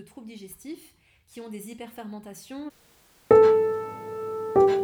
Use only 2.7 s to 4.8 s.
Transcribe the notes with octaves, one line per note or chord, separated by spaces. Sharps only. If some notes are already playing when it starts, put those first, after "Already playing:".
A4
G4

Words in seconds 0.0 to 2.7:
troubles digestifs, qui ont des hyperfermentations.